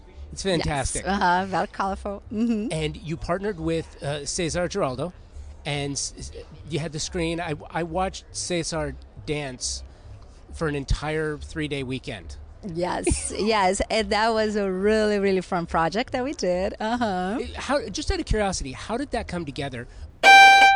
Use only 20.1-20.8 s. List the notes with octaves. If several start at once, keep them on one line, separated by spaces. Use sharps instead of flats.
G5